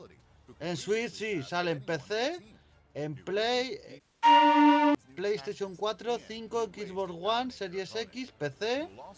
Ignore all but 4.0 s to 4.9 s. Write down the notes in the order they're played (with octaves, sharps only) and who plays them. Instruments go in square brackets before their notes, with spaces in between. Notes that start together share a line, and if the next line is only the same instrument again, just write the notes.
[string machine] D4 [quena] A#5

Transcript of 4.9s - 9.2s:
PlayStation 4, 5, Xbox One, Series X, PC.